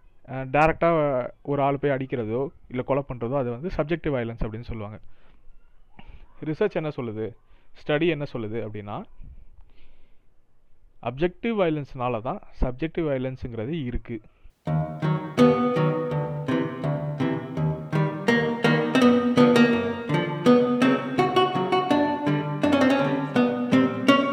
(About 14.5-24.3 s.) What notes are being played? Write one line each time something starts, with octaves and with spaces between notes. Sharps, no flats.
D#2
D#3 F#3
D#2 B3
D#3 F#3
D2
C3 E3
D2
C3 E3
D#2
D#3 G3
D#2 A#3
D#3 G3 A#3
C4
F#2 B3
D3 F3 B3
A#3
F#2
D3 F3
C#2 B3
C#3 F#3 C4
C#2 F#4
F#4
C#3 F#3
F#4
F#2 D4
D3 G3
F#2 D4
C#4
C4
C#4
D3
G3
C2 B3
A#2 G3 C4
C#4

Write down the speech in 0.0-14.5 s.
டேரெக்டாக ஒரு ஆள் போய் அடிக்கிறதோ இல்லை கொலை பண்ணுறதோ அது வந்து சப்ஜெக்டிவ் வயலன்ஸ் அப்படின்னு சொல்லுவாங்க. ரிசர்ச் என்ன சொல்லுது? ஸ்டடி என்ன சொல்லுது அப்படின்னா அப்ஜெக்டிவ் வயலன்ஸ்னால தான் சப்ஜெக்டிவ் வயலன்ஸுங்கிறது இருக்குது